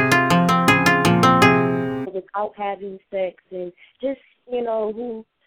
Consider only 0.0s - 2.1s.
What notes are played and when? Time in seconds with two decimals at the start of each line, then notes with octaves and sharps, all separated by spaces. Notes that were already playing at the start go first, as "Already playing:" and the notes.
Already playing: C3 G#4
0.12 F4
0.30 F3
0.49 C4
0.68 C#3 G#4
0.86 F4
1.05 A#2 F3
1.23 C4
1.42 C3 G#4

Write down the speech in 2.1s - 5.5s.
without having sex and just you know who